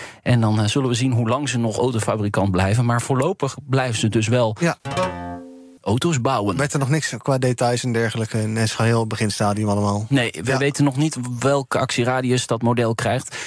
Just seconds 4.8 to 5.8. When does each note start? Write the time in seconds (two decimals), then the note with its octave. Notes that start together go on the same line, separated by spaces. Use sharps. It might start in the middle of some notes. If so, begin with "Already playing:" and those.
4.85 C#3
4.91 F2
4.97 F#3
5.03 F2